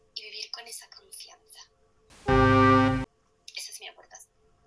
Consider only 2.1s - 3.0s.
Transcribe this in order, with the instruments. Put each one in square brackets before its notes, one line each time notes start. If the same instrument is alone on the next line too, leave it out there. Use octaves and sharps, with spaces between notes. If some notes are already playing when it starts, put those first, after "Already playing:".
[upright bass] G#1 C#4 [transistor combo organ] C3 [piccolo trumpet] G4